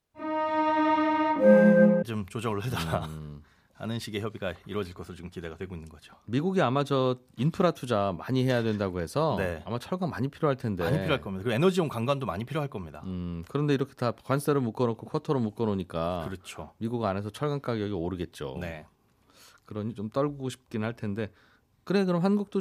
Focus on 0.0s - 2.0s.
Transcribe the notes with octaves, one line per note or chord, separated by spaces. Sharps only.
D#4
F3 G#3 C5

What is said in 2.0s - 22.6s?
좀 조정을 해달라 음. 하는 식의 협의가 이루어질 것으로 지금 기대가 되고 있는 거죠. 미국이 아마 저 인프라 투자 많이 해야 된다고 해서 네. 아마 철강 많이 필요할 텐데. 많이 필요할 겁니다. 그리고 에너지용 강관도 많이 필요할 겁니다. 음, 그런데 이렇게 다 관세를 묶어놓고 쿼터로 묶어놓으니까 그렇죠. 미국 안에서 철강 가격이 오르겠죠. 네. 그러니 좀 떨고 싶긴 할 텐데. 그래 그럼 한국도